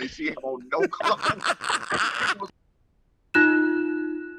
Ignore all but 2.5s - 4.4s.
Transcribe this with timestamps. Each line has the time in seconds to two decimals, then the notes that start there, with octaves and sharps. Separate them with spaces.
3.34 D#4 F4 F#6 E7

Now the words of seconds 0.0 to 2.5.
and she had on no clothes? she was